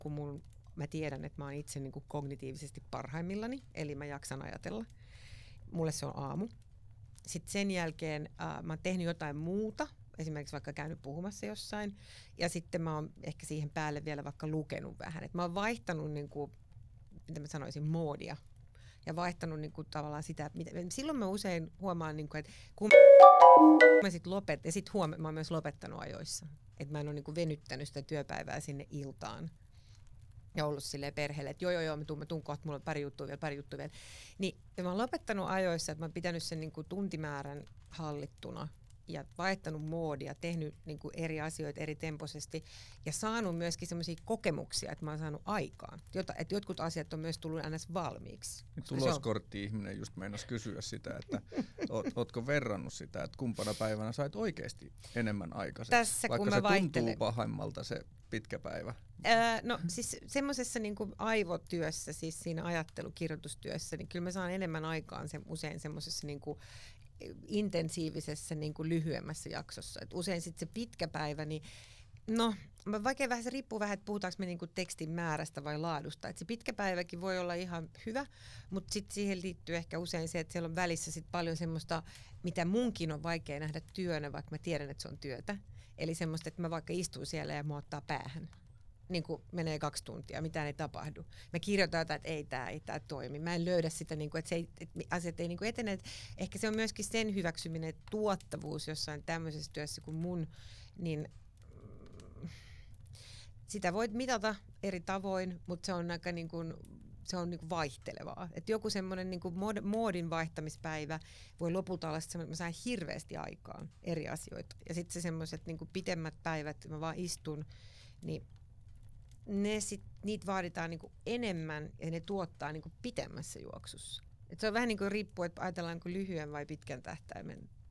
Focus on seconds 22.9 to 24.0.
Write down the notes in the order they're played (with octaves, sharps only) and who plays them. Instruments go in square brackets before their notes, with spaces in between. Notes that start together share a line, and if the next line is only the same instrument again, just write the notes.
[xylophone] B4 D5 C#7 [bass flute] C#5
[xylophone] F#5 G5 D6
[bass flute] C5 [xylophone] F5 G#5 B5
[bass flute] D#4
[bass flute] B4 [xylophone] D#5 F#6 B6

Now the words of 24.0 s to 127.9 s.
mä sitten lopet, ja sitten huomaan, mä oon myös lopettanut ajoissa, että mä en ole niin kuin, venyttänyt sitä työpäivää sinne iltaan ja ollut sille perheelle, että joo joo joo, mä tuun, mä tuun kohta, mulla on pari juttua vielä, pari juttua vielä. Niin mä oon lopettanut ajoissa, että mä oon pitänyt sen niin kuin tuntimäärän hallittuna ja vaihtanut moodia, tehnyt niin kuin eri asioita eri temposesti ja saanut myöskin semmoisia kokemuksia, että mä oon saanut aikaan. Jota, että jotkut asiat on myös tullut aina valmiiksi. Tuloskortti-ihminen just meinasi kysyä sitä, että oot, ootko verrannut sitä, että kumpana päivänä sait oikeasti enemmän aikaiseksi, Tässä, vaikka kun se mä tuntuu vaihtelen. pahimmalta se pitkä päivä. Öö, no siis semmoisessa niin aivotyössä, siis siinä ajattelukirjoitustyössä, niin kyllä mä saan enemmän aikaan se, usein semmoisessa niin intensiivisessä niin lyhyemmässä jaksossa. Et usein sitten se pitkä päivä, niin no vaikea vähän se riippuu vähän, että puhutaanko me niinku tekstin määrästä vai laadusta. Et se pitkä päiväkin voi olla ihan hyvä, mutta sitten siihen liittyy ehkä usein se, että siellä on välissä sit paljon semmoista, mitä munkin on vaikea nähdä työnä, vaikka mä tiedän, että se on työtä. Eli semmoista, että mä vaikka istun siellä ja mua ottaa päähän niin kuin menee kaksi tuntia, mitään ei tapahdu. Mä kirjoitan jotain, että ei tämä ei tää toimi. Mä en löydä sitä, niin kuin, että, se ei, että asiat ei niin kuin etene. Ehkä se on myöskin sen hyväksyminen, että tuottavuus jossain tämmöisessä työssä kuin mun, niin mm, sitä voit mitata eri tavoin, mutta se on aika niin kuin, se on niin vaihtelevaa. Et joku semmoinen niin moodin vaihtamispäivä voi lopulta olla semmoinen, että mä saan hirveästi aikaan eri asioita. Ja sitten se semmoiset niin pitemmät päivät, mä vaan istun, niin ne sit, niitä vaaditaan niinku enemmän ja ne tuottaa niinku pitemmässä juoksussa. Et se on vähän niin kuin riippuu, että ajatellaanko lyhyen vai pitkän tähtäimen.